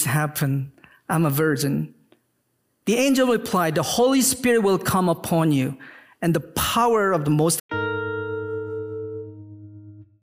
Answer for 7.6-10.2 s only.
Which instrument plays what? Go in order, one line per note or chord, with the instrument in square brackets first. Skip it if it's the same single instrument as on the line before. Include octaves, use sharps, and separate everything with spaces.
[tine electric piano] G#2 D#4 [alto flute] A4 [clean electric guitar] A#4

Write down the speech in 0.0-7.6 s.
happen? I'm a virgin. The angel replied, the Holy Spirit will come upon you and the power of the Most